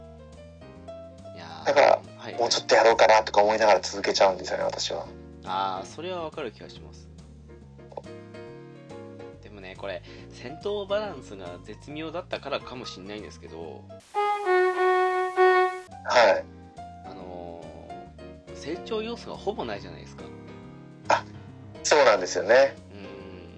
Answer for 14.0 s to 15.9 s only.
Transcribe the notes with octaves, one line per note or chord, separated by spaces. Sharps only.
G#4
F#4
F#4
F#4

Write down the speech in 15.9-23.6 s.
はい。あのー成長要素がほぼないじゃないですかそうなんですよね。